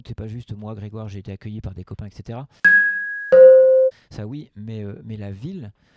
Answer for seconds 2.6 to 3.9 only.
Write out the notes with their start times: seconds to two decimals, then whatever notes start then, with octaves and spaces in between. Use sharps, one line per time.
2.65 G#6
3.32 C5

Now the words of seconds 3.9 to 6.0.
Ça oui, mais, mais la ville